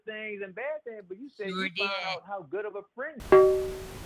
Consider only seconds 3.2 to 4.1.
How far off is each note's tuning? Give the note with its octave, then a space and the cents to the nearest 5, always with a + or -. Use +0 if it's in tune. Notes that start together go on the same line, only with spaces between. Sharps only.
F#4 +45 D#5 -30